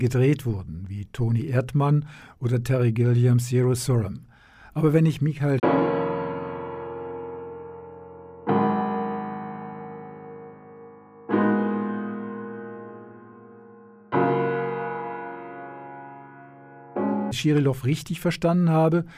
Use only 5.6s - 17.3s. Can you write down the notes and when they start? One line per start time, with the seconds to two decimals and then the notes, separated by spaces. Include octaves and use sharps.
5.63 F1 F2 D#3 A#3 C#4
8.47 G#1 F#2 D#3 G#3
11.29 A#2 G#3 B3 D#4 F#4
14.12 C#2 C#3 F#3 A#3 F4
16.95 B2 G#3 C#4